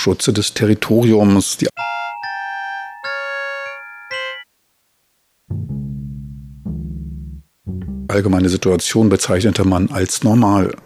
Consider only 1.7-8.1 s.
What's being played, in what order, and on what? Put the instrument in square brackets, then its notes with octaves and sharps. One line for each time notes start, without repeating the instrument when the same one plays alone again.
[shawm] F5 [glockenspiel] G#5 A#5 E7
[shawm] G5 [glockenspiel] A6
[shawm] C#5 [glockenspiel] F6 G#6 A6
[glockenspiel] D7
[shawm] C5 [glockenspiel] B6 F#7
[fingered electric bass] G2 B2 D#3 A3
B1 C#3 G#3
C#2 D#3 F3 G#3
E1 F#2 F#3
C#2 G3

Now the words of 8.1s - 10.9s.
allgemeine Situation bezeichnete man als normal.